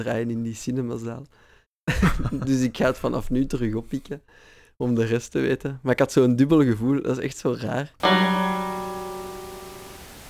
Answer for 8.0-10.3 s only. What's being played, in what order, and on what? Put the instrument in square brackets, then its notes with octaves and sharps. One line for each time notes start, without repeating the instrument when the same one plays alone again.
[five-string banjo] F#3 G3